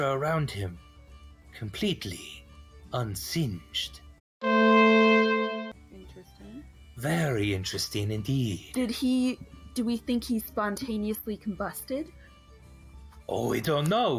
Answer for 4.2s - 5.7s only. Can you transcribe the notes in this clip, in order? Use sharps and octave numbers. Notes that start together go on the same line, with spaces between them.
A3 C5